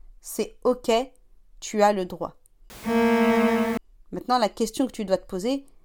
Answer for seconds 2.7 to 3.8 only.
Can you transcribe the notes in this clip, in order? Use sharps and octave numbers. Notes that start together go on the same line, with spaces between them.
A3 A#3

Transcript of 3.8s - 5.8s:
Maintenant, la question que tu dois te poser,